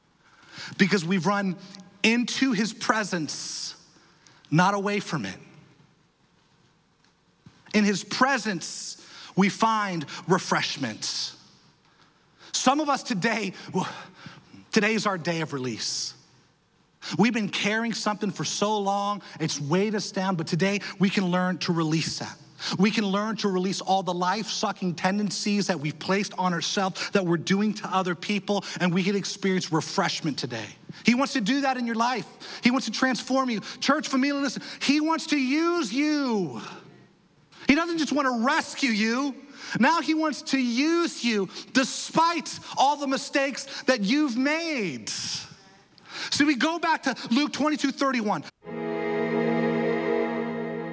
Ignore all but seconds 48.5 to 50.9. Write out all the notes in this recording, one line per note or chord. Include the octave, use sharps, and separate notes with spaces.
E3 A#3 G#4 A#4 C5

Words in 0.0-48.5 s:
Because we've run into His presence, not away from it. In His presence, we find refreshment. Some of us today, today is our day of release. We've been carrying something for so long, it's weighed us down, but today we can learn to release that. We can learn to release all the life sucking tendencies that we've placed on ourselves, that we're doing to other people, and we can experience refreshment today. He wants to do that in your life. He wants to transform you. Church family, listen, He wants to use you. He doesn't just want to rescue you. Now he wants to use you despite all the mistakes that you've made. So we go back to Luke 22 31.